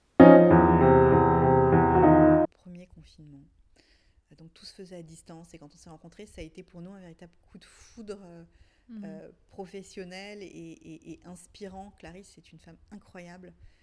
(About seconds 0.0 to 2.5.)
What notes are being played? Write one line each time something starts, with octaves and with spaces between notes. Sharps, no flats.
F3 C#4 D#4
E2
C3
E2
C3
E2
F#4
D#3 D#4 F4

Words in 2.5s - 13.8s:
premier confinement. Donc tout se faisait à distance et quand on s'est rencontrés, ça a été pour nous un véritable coup de foudre Mhm. euh, professionnel et, et- et inspirant. Clarisse, c'est une femme incroyable.